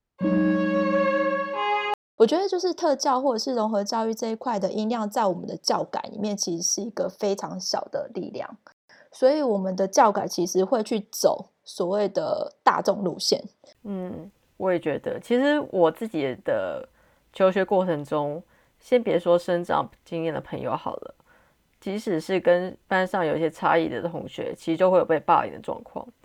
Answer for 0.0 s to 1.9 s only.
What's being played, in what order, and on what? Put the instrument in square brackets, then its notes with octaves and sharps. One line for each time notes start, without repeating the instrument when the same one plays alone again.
[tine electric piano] F#3 G#3 D#4 [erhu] C#5
[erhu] G#4 [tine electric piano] C6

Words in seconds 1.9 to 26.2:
我觉得就是特教或者是融合教育这一块的音量，在我们的教改里面其实是一个非常小的力量，所以我们的教改其实会去走所谓的大众路线。嗯，我也觉得，其实我自己的求学过程中，先别说生长经验的朋友好了，即使是跟班上有一些差异的同学，其实就会有被霸凌的状况。